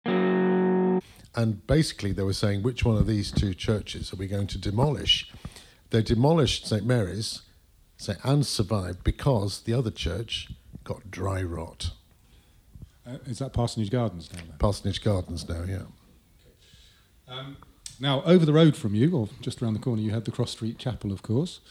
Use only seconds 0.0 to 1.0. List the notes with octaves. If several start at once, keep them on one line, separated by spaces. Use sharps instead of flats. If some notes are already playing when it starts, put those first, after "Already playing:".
F#3 A#3